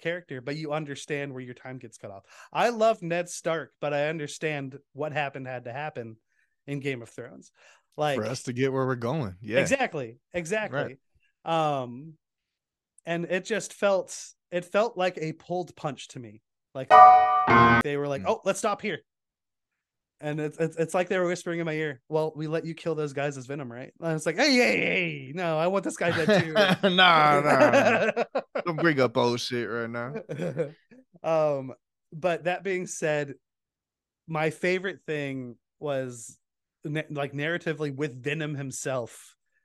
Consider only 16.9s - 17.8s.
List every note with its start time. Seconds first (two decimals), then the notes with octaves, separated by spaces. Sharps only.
16.91 D#5 F#5 B5 D6
17.47 E2 A#2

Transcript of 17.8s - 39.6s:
they were like, mm. "Oh, let's stop here." And it's, it's it's like they were whispering in my ear. Well, we let you kill those guys as Venom, right? And it's like, hey, hey, hey, no, I want this guy dead too. nah, nah, don't bring up old shit right now. um, but that being said, my favorite thing was like narratively with Venom himself.